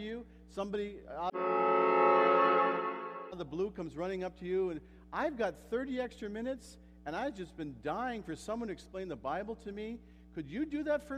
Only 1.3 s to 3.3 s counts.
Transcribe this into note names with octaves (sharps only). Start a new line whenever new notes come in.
F3 F#3 A3 C#4 G#4